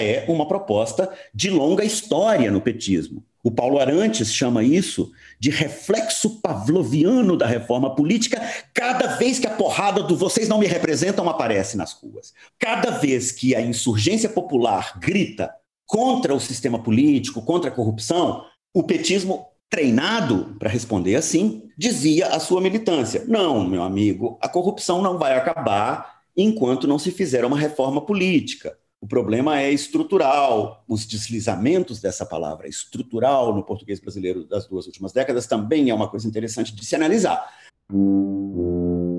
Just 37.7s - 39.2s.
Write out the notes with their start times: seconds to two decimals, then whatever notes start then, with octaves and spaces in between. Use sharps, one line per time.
37.92 G2
38.54 F2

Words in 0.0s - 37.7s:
é uma proposta de longa história no petismo. O Paulo Arantes chama isso de reflexo pavloviano da reforma política cada vez que a porrada do vocês não me representam aparece nas ruas. Cada vez que a insurgência popular grita contra o sistema político, contra a corrupção, o petismo treinado para responder assim, dizia à sua militância: "Não, meu amigo, a corrupção não vai acabar enquanto não se fizer uma reforma política. O problema é estrutural. Os deslizamentos dessa palavra estrutural no português brasileiro das duas últimas décadas também é uma coisa interessante de se analisar.